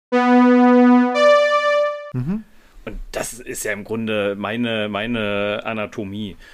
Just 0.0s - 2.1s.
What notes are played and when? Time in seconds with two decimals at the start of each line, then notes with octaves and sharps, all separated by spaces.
0.12 B3
1.14 D5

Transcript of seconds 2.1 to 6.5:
Mhm. Und das ist ja im Grunde meine, meine Anatomie.